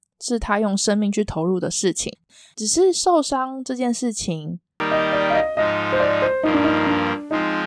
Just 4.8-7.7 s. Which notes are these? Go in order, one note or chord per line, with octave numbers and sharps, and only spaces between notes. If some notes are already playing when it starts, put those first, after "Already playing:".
Already playing: D#3 G3 A#3 D#4 G4
D#5
D5
F5
D#5
G#2 F3 G#3 D#4 D#5
C5
D5
C5
G2 F3 A#3 D#4
D4
D#4
D4
F3 G#3 C4 D#4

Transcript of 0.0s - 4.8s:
是他用生命去投入的事情。只是受伤这件事情，